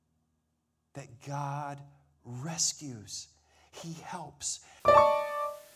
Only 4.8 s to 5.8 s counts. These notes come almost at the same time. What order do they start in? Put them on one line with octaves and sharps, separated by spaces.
D6 D5 D#5 A5 C#6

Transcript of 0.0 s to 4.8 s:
That God rescues, He helps.